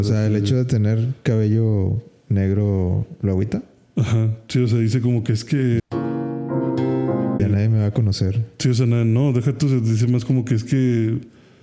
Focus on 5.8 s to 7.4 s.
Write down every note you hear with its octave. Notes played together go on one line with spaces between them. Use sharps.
C#3 E3 A#3 F4
C3 F3 C4 E4 A#4
C3
A#2 G#3 C4 F4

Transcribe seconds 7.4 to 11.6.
ya nadie me va a conocer. Sí, o sea, na- no, deja tú, se dice más como que es que